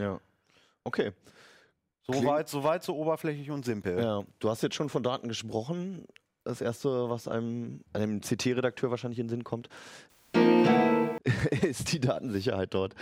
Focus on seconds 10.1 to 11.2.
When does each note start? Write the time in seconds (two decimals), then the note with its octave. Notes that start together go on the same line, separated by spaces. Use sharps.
10.34 F3 A#3 C4 D4 D#4
10.64 D#3 A3 A#3 E4 B4 F#5